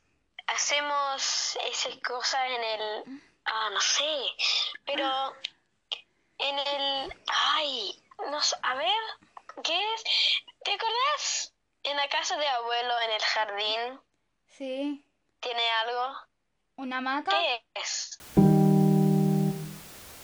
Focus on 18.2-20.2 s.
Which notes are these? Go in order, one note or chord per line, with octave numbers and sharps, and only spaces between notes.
D#3 G3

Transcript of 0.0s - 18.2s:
hacemos esas cosas en el... Ah, no sé, pero en el... Ay, no sé, a ver, ¿qué es? ¿Te acordás? En la casa de abuelo, en el jardín, Sí. tiene algo. Una hamaca. ¿Qué es?